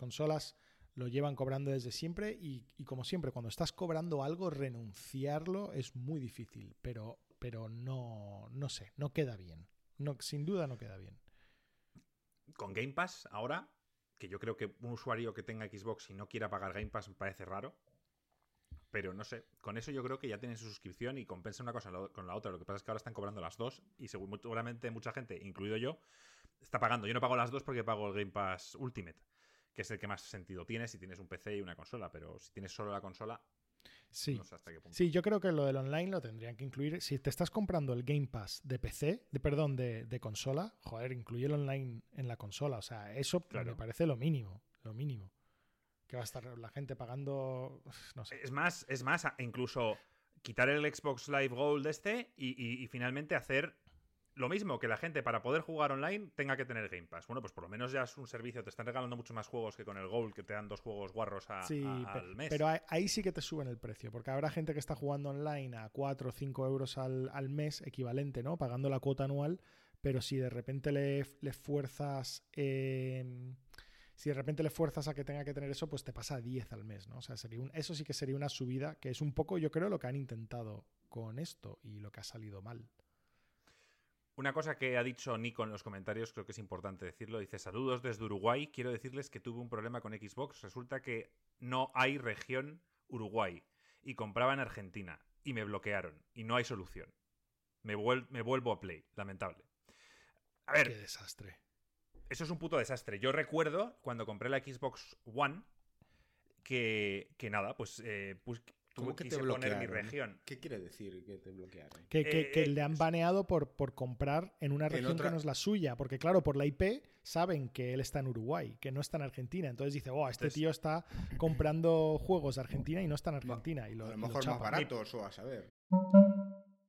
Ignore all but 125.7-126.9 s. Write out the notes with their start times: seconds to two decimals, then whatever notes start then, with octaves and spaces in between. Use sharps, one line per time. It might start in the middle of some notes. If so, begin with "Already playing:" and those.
125.92 F#3
126.13 G3